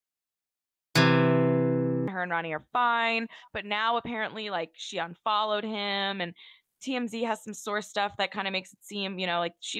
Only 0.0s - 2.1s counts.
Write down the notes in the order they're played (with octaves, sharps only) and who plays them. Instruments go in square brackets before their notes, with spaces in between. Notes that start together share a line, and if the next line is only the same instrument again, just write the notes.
[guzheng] C3 E3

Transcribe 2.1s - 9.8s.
Her and Ronnie are fine, but now apparently, like, she unfollowed him, and TMZ has some source stuff that kind of makes it seem, you know, like she